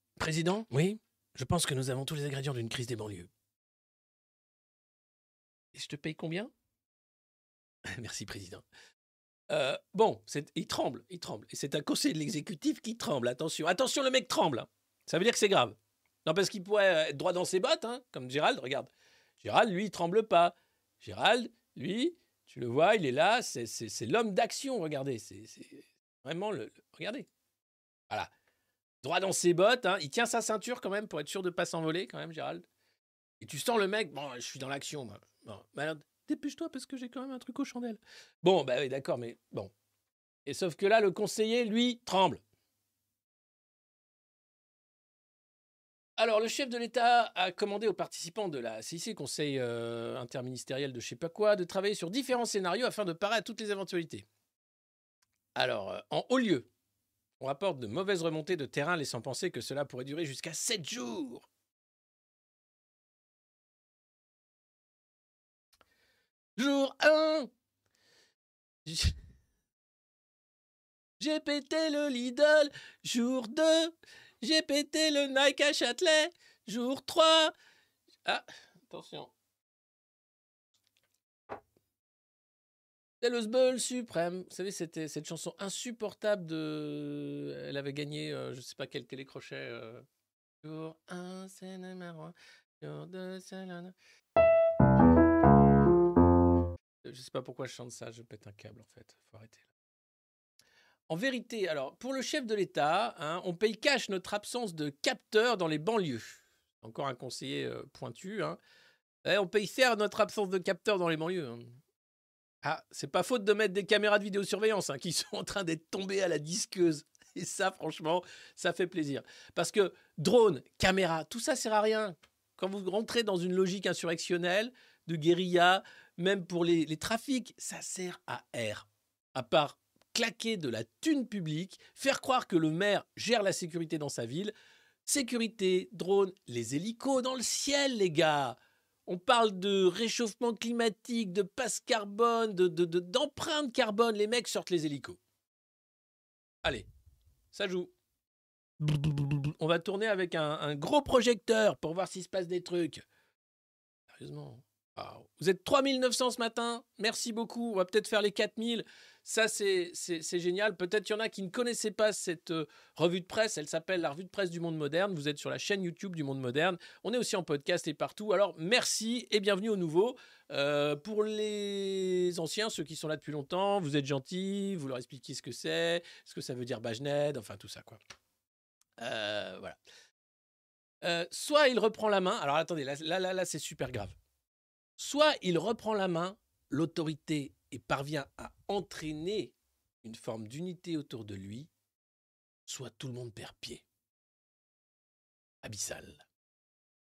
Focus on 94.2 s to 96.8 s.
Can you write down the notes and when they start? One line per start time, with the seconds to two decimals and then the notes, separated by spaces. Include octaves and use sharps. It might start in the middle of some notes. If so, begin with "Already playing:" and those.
94.36 E5
94.80 C2
94.99 E2
95.16 E4
95.43 C#2
95.86 F3
96.16 F2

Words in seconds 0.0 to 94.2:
Président, oui, je pense que nous avons tous les ingrédients d'une crise des banlieues. Et je te paye combien? Merci, Président. Euh, bon, il tremble, il tremble. Et c'est un conseiller de l'exécutif qui tremble. Attention, attention, le mec tremble. hein. Ça veut dire que c'est grave. Non, parce qu'il pourrait être droit dans ses bottes, hein, comme Gérald, regarde. Gérald, lui, il tremble pas. Gérald, lui, tu le vois, il est là, c'est- l'homme d'action, regardez. C'est vraiment le, Regardez. Voilà. Droit dans ses bottes, hein. il tient sa ceinture quand même pour être sûr de pas s'envoler, quand même, Gérald. Et tu sens le mec, bon, je suis dans l'action, moi. Bon, alors, dépêche-toi parce que j'ai quand même un truc aux chandelles. Bon, bah oui, d'accord, mais bon. Et sauf que là, le conseiller, lui, tremble. Alors, le chef de l'État a commandé aux participants de la CIC, Conseil euh, interministériel de je sais pas quoi, de travailler sur différents scénarios afin de parer à toutes les éventualités. Alors, euh, en haut lieu, on rapporte de mauvaises remontées de terrain laissant penser que cela pourrait durer jusqu'à 7 jours. Jour 1 J'ai pété le Lidl. Jour 2 J'ai pété le Nike à Châtelet. Jour 3 Ah, attention. C'est le Sbeul suprême. Vous savez, c'était cette chanson insupportable de. Elle avait gagné, euh, je sais pas quel télécrochet. euh, Jour 1, c'est numéro 1. Jour 2, c'est le.